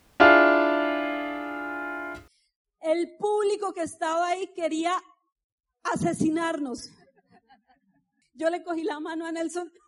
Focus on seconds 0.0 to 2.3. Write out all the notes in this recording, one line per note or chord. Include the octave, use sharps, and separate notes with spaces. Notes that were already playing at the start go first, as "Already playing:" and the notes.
D4 E4 F4 G#4 F5